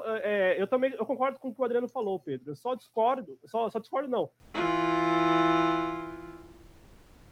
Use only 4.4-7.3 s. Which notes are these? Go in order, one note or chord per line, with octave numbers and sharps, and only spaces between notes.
E3 F4